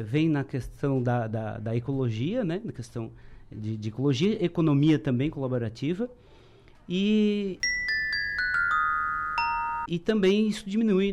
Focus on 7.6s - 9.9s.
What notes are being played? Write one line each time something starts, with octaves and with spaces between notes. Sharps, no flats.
B6
A6
G#6
F#6
F6
D#6
A#5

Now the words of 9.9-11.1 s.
e também isso diminui